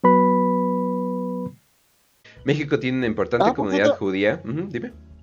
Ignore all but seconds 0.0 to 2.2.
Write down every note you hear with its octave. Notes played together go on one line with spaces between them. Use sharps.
F#3 B3 B4 B5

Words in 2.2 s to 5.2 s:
México tiene una importante ah, comunidad judía. dime.